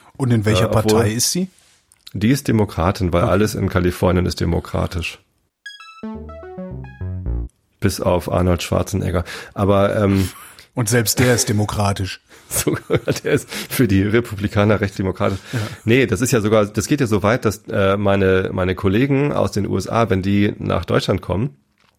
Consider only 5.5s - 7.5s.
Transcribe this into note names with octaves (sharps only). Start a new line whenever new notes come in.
G#6
E6
A3
D#2
E5
F#4
F#3
C2
G#5
F#2
A#1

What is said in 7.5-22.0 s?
Bis auf Arnold Schwarzenegger. Aber ähm, Und selbst der ist demokratisch. sogar der ist für die Republikaner recht demokratisch. Nee, das ist ja sogar, das geht ja so weit, dass äh, meine, meine Kollegen aus den USA, wenn die nach Deutschland kommen,